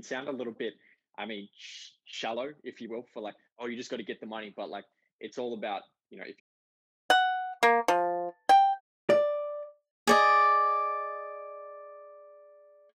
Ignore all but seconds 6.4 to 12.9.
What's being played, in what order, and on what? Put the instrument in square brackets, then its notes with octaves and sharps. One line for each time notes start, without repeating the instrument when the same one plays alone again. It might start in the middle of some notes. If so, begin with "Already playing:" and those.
[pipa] F#5
A#3
F3
G5
[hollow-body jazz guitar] D5
[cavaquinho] G#4 D5 D#5